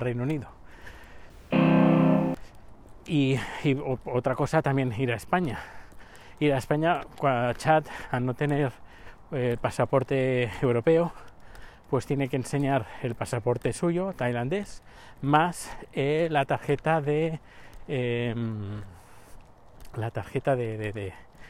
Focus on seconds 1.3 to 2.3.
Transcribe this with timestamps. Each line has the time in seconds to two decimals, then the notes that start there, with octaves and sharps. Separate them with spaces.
1.52 E3 G3 C4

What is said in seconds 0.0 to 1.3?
Reino Unido.